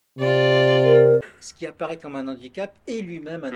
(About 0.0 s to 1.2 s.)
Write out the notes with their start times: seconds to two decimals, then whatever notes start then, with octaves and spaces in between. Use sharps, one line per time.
0.19 C3 F4 D5
0.84 A#4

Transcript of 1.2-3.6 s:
ce qui apparaît comme un handicap, est lui-même un mm.